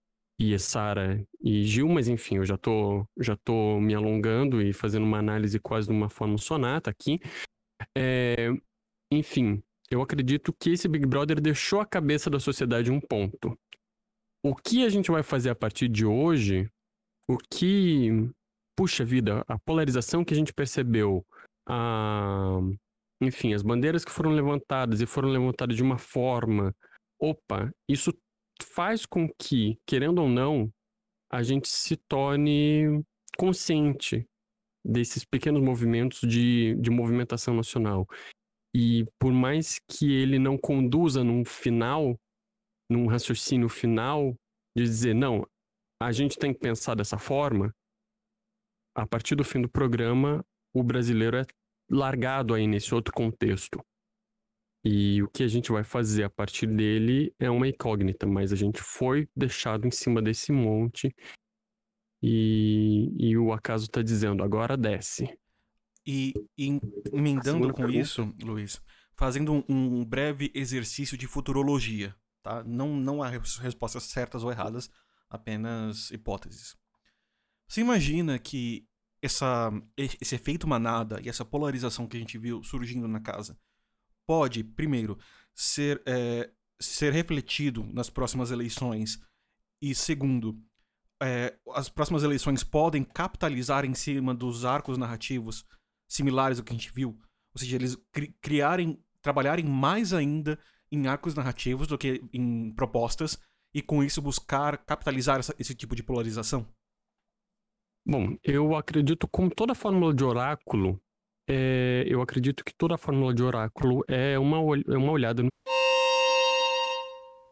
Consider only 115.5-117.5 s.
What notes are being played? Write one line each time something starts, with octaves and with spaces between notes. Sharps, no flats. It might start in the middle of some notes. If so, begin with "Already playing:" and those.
C5 A#5